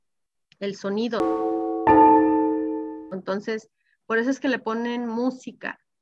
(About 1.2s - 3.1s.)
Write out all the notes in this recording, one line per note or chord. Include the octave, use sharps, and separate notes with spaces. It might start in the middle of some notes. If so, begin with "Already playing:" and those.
Already playing: E4 A4 C5 F#5 C#6
D#4 A4 C5 A5